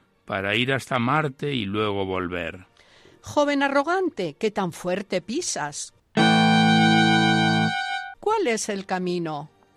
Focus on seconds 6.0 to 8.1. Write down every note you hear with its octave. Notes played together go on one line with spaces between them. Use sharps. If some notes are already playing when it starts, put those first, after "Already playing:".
A2 E3 A3 F#5 G5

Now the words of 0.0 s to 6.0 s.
para ir hasta Marte y luego volver. Joven arrogante, ¿qué tan fuerte pisas?